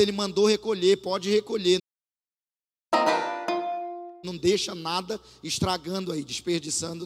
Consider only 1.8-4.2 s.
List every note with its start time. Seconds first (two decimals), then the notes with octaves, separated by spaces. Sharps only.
2.93 A#3 C4 A#4 D#5 A#5
3.06 D4 F4 G4 A#4 B4
3.48 F4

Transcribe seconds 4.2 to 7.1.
não deixa nada estragando aí, desperdiçando